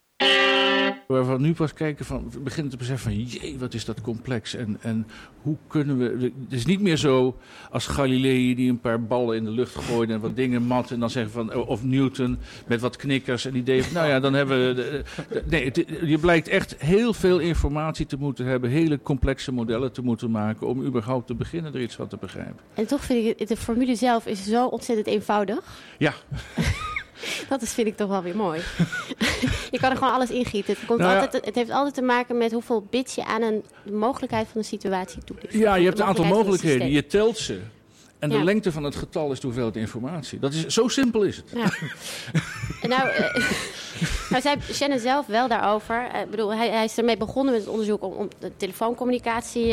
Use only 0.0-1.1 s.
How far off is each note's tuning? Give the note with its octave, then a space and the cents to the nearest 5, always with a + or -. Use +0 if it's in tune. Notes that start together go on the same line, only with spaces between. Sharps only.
G3 +0 C4 +45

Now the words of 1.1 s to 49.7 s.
Waarvan we nu pas kijken van, we beginnen te beseffen van, jee, wat is dat complex. En, en hoe kunnen we, het is niet meer zo als Galilei die een paar ballen in de lucht gooide en wat dingen mat. En dan zeggen van, of Newton met wat knikkers en die deed, nou ja, dan hebben we, de- de- nee, het- je blijkt echt heel veel informatie te moeten hebben. Hele complexe modellen te moeten maken om überhaupt te beginnen er iets van te begrijpen. En toch vind ik de formule zelf is zo ontzettend eenvoudig. Ja, Dat is, vind ik toch wel weer mooi. je kan er gewoon alles ingieten. Het, komt Nou ja. altijd, het heeft altijd te maken met hoeveel bits je aan een, de mogelijkheid van een situatie toedicht. Ja, je hebt De een aantal mogelijkheden. Je telt ze. En de Ja. lengte van het getal is de hoeveelheid informatie. Dat is, zo simpel is het. Ja. Nou, nou zei Shannon zelf wel daarover. Eh, Ik bedoel, hij, hij is ermee begonnen met het onderzoek om, om de telefooncommunicatie